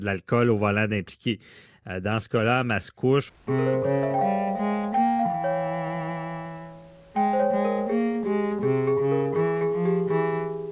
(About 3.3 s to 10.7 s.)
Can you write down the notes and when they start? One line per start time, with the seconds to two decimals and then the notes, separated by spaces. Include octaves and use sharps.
3.48 C3 G#4
3.59 A#4
3.66 C5
3.85 C#3 C#5
4.03 E5
4.14 G5
4.21 G3 F5
4.58 G#3
4.94 A#3 G5
5.19 F5
5.32 E3
5.44 C#5
7.16 G#3 G5
7.33 C5
7.40 C#5
7.53 G#3
7.65 A#4
7.89 A#3 G#4
8.26 G#3 G4
8.62 C3 G#4
8.87 G#4
9.00 C#3
9.11 A#4
9.36 E3 G#4
9.61 G#4
9.73 F3
9.85 G4
10.10 E3 G#4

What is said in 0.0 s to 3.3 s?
l'alcool au volant d'impliqué. Euh, dans ce cas-là, Mascouche,